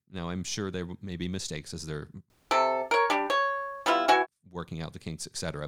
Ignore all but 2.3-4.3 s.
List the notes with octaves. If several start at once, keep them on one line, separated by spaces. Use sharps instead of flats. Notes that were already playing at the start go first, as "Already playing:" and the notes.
C3 A4
A#4 C#5
G3 D4 G4
C#5
G3 B3 E4 F4
E3 F#4 F#5 G#5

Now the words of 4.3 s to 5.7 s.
working out the kinks, etc.